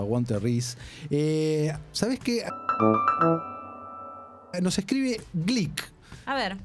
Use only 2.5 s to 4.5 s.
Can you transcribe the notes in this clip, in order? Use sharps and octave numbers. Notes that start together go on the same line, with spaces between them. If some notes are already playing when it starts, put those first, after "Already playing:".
Already playing: E6
E6
A2 D6
D6
E6
E3 E6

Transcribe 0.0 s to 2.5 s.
Aguante Reese. Eh, ¿Sabes qué?